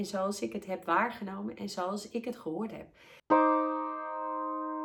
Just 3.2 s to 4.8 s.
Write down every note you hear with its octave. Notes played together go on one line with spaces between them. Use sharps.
D#4 C5 D6